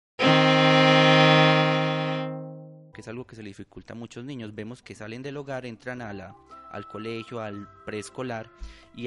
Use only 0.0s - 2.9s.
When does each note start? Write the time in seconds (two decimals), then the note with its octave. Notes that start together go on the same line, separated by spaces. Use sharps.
0.19 D#3 C4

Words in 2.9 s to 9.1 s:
que es algo que se le dificulta a muchos niños. Vemos que salen del hogar, entran al colegio, al preescolar y